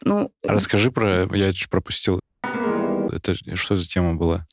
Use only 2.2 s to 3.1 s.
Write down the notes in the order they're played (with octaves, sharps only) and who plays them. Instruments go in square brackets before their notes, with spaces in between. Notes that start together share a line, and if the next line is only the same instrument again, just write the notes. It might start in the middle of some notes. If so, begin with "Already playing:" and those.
[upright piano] B3
A#3
[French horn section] E2 D#3 G3 B3 E4 [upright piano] G#3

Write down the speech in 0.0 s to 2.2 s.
ну, Расскажи про... Я чуть пропустил.